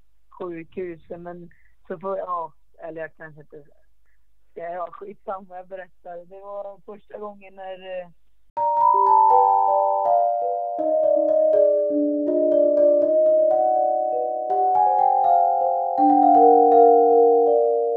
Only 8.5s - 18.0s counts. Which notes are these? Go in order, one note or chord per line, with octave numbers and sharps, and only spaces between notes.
D5 A#5
A#5
B5
G4
A5
B4 G5
D5
D5 F5
B4
D#4 D#5
D5
D#4
D#5
G#4 D5
D4
F4 D#5
D5
F4
D5
D#4 D#5
D#5
D5
F#5
D5
B4
G4 F#5
G#5
C5
G5
C5 F5
C5
D4 G5
F#5
F5
A#4 F#5
A#4 F5
A#4
D5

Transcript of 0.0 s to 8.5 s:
sjukhuset men så får ja, eller jag kanske inte Ja, ja, skitsamma, jag berättar. Det var första gången när eh,